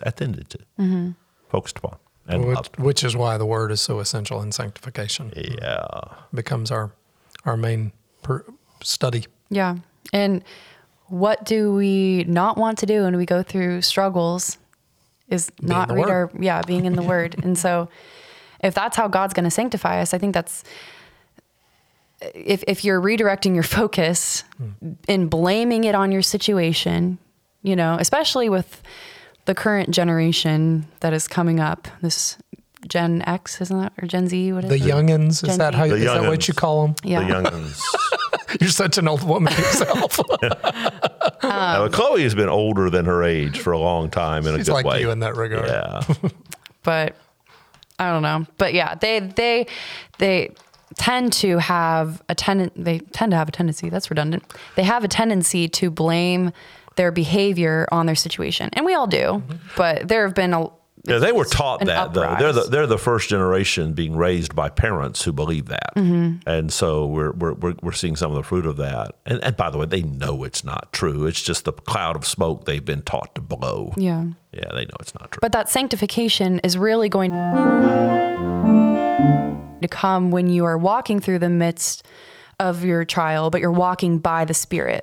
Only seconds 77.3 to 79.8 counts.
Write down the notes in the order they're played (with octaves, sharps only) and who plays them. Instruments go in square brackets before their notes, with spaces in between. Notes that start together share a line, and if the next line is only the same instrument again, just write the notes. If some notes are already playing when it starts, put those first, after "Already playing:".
Already playing: [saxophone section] F3
[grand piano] C4 [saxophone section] D4
[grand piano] A#3
[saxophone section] A#2 [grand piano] C4
[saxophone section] F4
F2
[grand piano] A3 [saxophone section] D4
[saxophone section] F4
[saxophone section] D2 [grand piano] D3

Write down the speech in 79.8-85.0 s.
to come when you are walking through the midst of your trial, but you're walking by the Spirit.